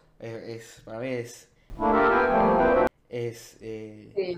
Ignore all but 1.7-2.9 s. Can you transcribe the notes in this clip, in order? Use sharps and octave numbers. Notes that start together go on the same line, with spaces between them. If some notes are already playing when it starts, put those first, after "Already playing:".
A3 A#3 D4 E4
F4 G4 A4 A#4 E5
B3 G5 G#5
F3 G3 A3 A#3
A#2 C4 E4 B4 G5
A#3 D4 F#4 E5